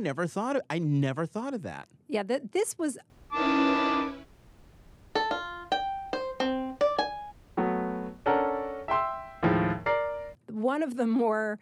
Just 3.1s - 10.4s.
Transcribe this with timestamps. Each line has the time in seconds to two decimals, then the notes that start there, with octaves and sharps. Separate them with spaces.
3.32 D#3 C#4 E4 B4 A5 D6
5.15 A4
5.31 F4
5.72 G5
6.13 C5
6.40 C4
6.81 D5
6.99 G#5
7.57 F#3 A3 B3
8.26 C#4 D4 A4 A#4 F#5
8.88 E5 G5 C6 E6
9.43 D#2 A2 F3 G#3
9.86 A#4 D5 C7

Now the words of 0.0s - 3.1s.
never thought of, I never thought of that. Yeah, th- this was